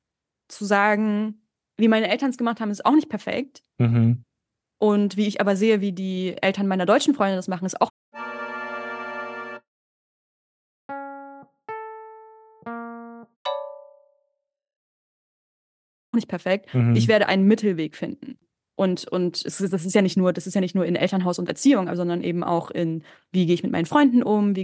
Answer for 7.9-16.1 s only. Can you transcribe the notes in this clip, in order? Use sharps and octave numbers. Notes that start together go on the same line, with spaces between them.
B2 A#3 A#4 D5 A5
C#4
A4
A#3
C#5 D5 F#5 A5 B5 D6